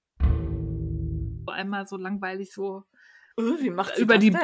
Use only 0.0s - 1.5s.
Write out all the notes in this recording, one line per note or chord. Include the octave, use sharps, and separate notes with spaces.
A1 D#2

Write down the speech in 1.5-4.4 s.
einmal so langweilig so wie macht über die denn?